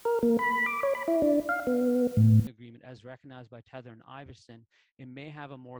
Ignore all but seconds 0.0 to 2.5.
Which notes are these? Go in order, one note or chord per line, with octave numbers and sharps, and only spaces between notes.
A#4
A#3
B5
D6
C#5
B5
E4
D4
F5
B3
A2